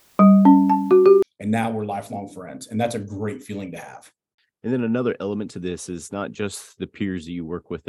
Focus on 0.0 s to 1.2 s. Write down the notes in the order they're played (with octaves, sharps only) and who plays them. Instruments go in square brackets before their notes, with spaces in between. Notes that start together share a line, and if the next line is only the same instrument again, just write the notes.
[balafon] G3
C#4
A5
F#4
G4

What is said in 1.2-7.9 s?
and now we're lifelong friends. And that's a great feeling to have. And then another element to this is not just the peers that you work with